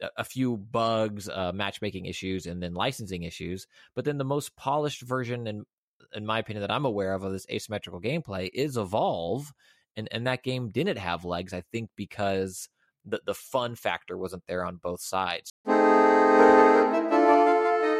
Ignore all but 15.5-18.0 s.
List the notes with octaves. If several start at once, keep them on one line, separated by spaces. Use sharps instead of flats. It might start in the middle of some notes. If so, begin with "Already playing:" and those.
A3 C4 D#4 G#4
A#4
A4
A#4
E4 E5
D4 E4 F4 A4 E5
D4 D5
F4 F5
F4 F5
D#4 D#5